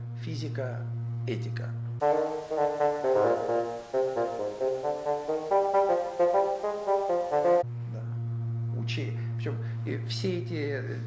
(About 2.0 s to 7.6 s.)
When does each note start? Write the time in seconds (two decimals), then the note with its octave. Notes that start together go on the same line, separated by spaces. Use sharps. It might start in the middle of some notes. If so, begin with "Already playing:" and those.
2.01 D3
2.12 D#3
2.51 D#3
2.58 D3
2.80 D3
3.03 C3
3.15 G#2
3.25 A#2
3.48 A#2
3.94 C3
4.16 A#2
4.39 G#2
4.61 C3
4.83 D3
5.06 D3
5.28 D#3
5.51 G3
5.74 G3
5.89 F3
6.19 F3
6.34 G3
6.63 G#3
6.87 G3
7.09 F3
7.32 D3
7.44 F3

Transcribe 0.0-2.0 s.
физика, этика.